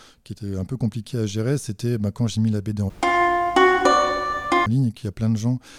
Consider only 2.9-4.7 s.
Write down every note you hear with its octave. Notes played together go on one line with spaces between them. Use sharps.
F4
F#4
D5
F4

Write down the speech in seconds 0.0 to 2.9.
qui était un peu compliqué à gérer, c'était bah, quand j'ai mis la BD en